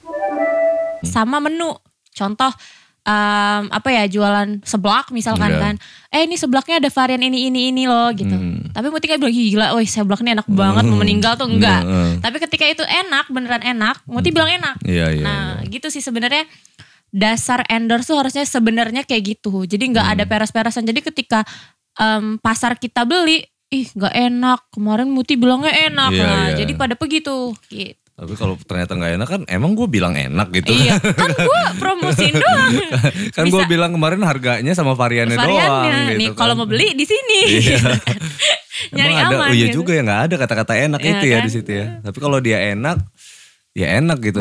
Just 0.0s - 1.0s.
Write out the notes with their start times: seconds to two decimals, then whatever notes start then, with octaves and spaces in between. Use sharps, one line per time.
0.03 E4
0.12 D5
0.20 G5
0.29 D4
0.38 E5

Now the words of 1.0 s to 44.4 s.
sama menu. Contoh em, apa ya jualan seblak misalkan Iya. kan eh ini seblaknya ada varian ini ini ini loh gitu Hmm. tapi Muti kan bilang gila, woi seblak ini enak banget mau meninggal tuh enggak. Hmm. Tapi ketika itu enak, beneran enak, Muti bilang enak. Iya, iya, nah gitu sih sebenarnya dasar endorse tuh harusnya sebenarnya kayak gitu. Jadi nggak Hmm. ada peres-peresan. Jadi ketika em, pasar kita beli, ih nggak enak. Kemarin Muti bilangnya enak. Iya, nah iya. jadi pada begitu gitu. Tapi kalau ternyata nggak enak kan emang gue bilang enak gitu. Iya, kan gue promosiin doang. kan gue bilang kemarin harganya sama variannya, Variannya doang gitu nih, kan. kalau mau beli di sini. Iya. gitu kan. Nyari Emang ada, aman oh iya gitu. juga ya nggak ada kata-kata enak Iya itu ya kan? di situ ya. Tapi kalau dia enak, ya enak gitu.